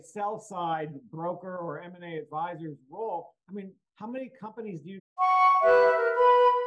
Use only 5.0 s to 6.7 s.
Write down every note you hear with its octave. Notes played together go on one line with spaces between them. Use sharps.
F#5 C#6
G4 B4 E5 F#6
A#4
B4 B5